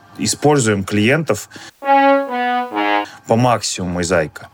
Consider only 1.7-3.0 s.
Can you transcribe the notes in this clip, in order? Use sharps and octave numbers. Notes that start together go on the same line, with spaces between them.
C#4
B3
G#2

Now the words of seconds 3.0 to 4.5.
по максимуму из Айка.